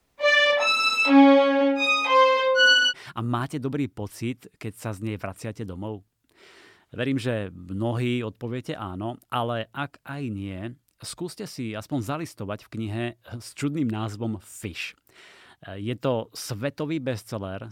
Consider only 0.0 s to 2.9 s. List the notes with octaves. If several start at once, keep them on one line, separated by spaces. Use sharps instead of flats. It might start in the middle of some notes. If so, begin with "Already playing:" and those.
D5
E6
C#4
D#6
C5
F#6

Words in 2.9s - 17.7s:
a máte dobrý pocit, keď sa z nej vraciate domov? Verím, že mnohí odpoviete áno, ale ak aj nie, skúste si aspoň zalistovať v knihe s čudným názvom Fish. Je to svetový bestseller,